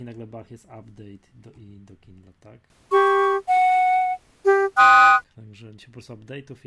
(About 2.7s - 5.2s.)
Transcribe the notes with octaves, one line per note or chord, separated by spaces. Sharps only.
G4 C#6
F#5
G4
G5 C6 D#6 F#6